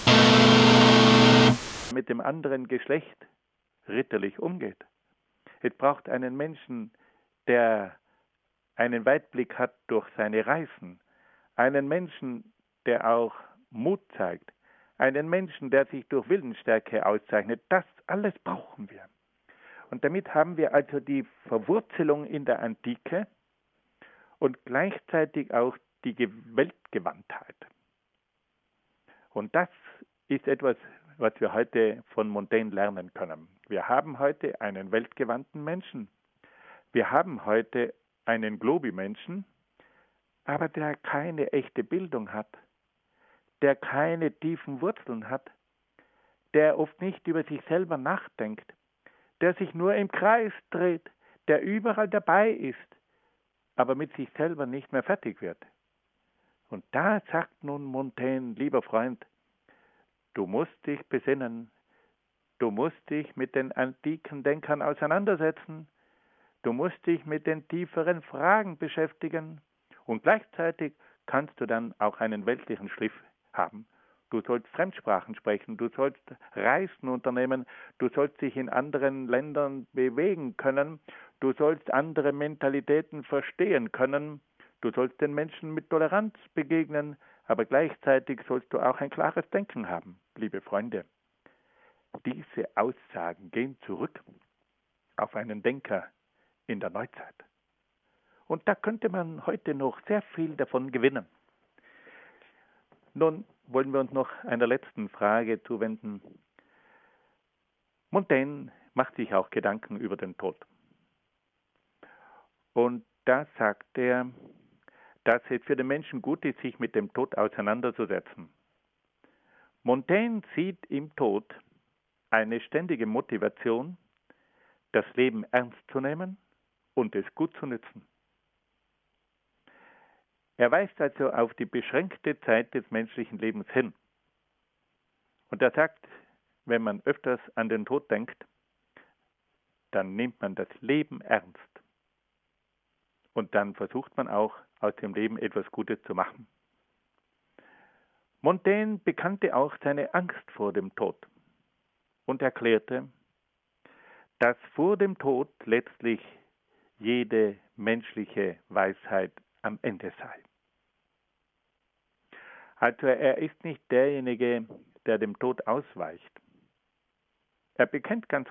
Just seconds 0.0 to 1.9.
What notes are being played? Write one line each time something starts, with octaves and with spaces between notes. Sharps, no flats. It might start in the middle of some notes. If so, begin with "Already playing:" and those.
B2 A3